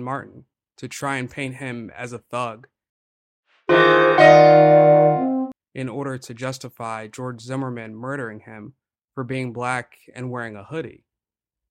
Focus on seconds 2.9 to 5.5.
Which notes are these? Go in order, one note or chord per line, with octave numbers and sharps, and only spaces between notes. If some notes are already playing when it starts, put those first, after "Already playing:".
D#3 E3 F4 G#4 C5
D#3 F4 D5 D#5 F#5
C4